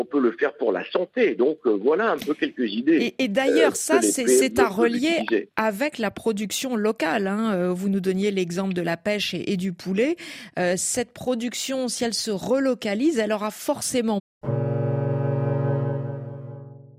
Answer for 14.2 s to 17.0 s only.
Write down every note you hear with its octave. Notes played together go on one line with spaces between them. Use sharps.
A#2 C#3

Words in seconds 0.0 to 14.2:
on peut le faire pour la santé. Donc euh, voilà un peu quelques idées. Et, d'ailleurs, euh, ça, c'est à relier avec la production locale. Hein. Euh, vous nous donniez l'exemple de la pêche et, du poulet. cette production, si elle se relocalise, elle aura forcément